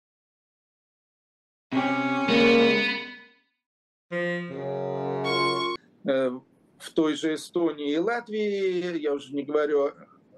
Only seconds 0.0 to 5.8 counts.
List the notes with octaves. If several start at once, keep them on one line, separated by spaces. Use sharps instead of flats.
C3 C#4 G4
C#3 G3 G#3 A#3 B3
F3
F#2 C#3
F4 C6 C#6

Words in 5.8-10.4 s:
Э, в той же Эстонии и Латвии, я уже не говорю